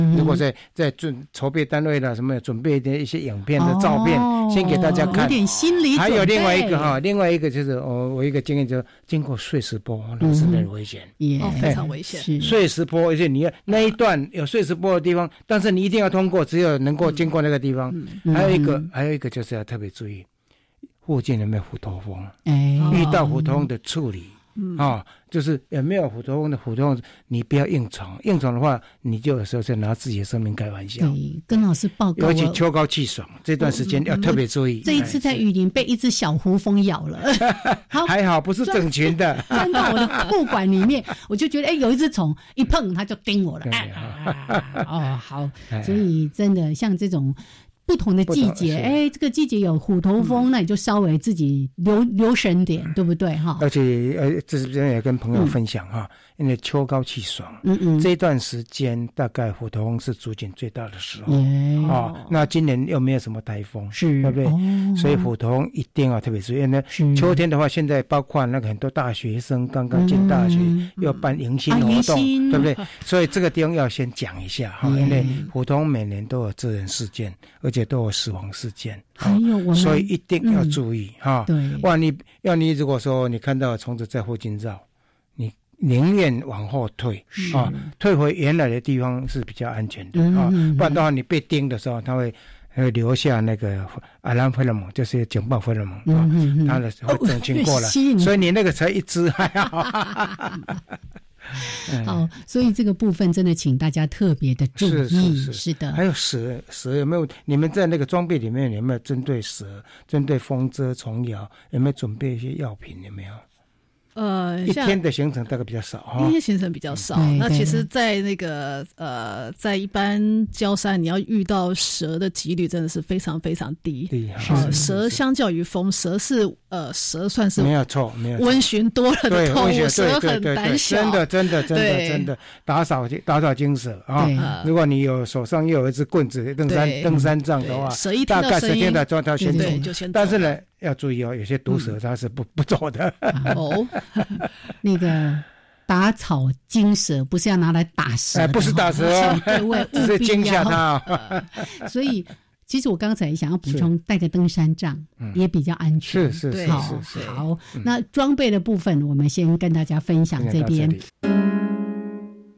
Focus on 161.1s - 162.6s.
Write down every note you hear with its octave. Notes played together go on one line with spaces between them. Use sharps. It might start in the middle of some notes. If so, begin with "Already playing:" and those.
G3 G#3 C#4 E4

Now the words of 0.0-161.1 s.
如果在在准筹备单位的什么准备的一些影片的照片，先给大家看，有点心理。还有另外一个哈，另外一个就是我我一个经验就是经过碎石坡，那是很危险，也非常危险。碎石坡，而且你要那一段有碎石坡的地方，但是你一定要通过，只有能够经过那个地方。还有一个，还有一个就是要特别注意，附近有没有虎头蜂？哎，遇到虎头蜂的处理。啊，就是有没有虎头蜂的虎头蜂，你不要硬闯，硬闯的话，你就有时候在拿自己的生命开玩笑。对，跟老师报告。尤其秋高气爽这段时间要特别注意。这一次在雨林被一只小胡蜂咬了，还好不是整群的， 钻到我的裤管里面，我就觉得哎，有一只虫一碰它就叮我了。哦，好，所以真的像这种。不同的季节，哎，这个季节有虎头蜂，那你就稍微自己留留神点，对不对？哈？而且，呃，这边也跟朋友分享哈，因为秋高气爽，嗯嗯，这段时间大概虎头蜂是逐渐最大的时候啊。那今年又没有什么台风，是，对不对？所以虎头蜂一定要特别注意。呢，秋天的话，现在包括那个很多大学生刚刚进大学，要办迎新活动，对不对？所以这个地方要先讲一下哈，因为虎头蜂每年都有自然事件，而且都有死亡事件，还有，所以一定要注意哈。对，万一要你如果说你看到虫子在附近绕，你宁愿往后退啊，退回原来的地方是比较安全的啊。不然的话，你被叮的时候，它会会留下那个阿兰菲勒蒙，就是警报菲勒蒙啊，它的会整群过来，所以你那个才一只还好。好，所以这个部分真的请大家特别的注意。是的，还有蛇，蛇有没有？你们在那个装备里面有没有针对蛇、针对风蛰虫咬，有没有准备一些药品？有没有？呃，一天的行程大概比较少，一天行程比较少。那其实，在那个呃，在一般焦山，你要遇到蛇的几率真的是非常非常低。对，蛇相较于风，蛇是呃，蛇算是没有错，没有温驯多了的动物，蛇很胆小。真的，真的，真的，真的，打扫打扫精蛇啊！如果你有手上又有一只棍子，登山登山杖的话，蛇一大概十天的状态先走，但是呢。要注意哦，有些毒蛇它是不 不走的。哦，那个打草惊蛇不是要拿来打蛇，不是打蛇，只是惊吓它。所以。其实我刚才想要补充，带个登山杖也比较安全。是是是是是。好，那装备的部分，我们先跟大家分享这边。